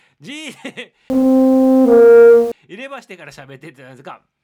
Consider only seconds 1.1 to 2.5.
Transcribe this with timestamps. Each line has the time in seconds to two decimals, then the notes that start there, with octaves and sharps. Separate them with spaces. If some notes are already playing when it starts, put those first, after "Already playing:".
Already playing: C4
1.85 A#3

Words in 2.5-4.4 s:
入れ歯してから喋ってって言うんですか。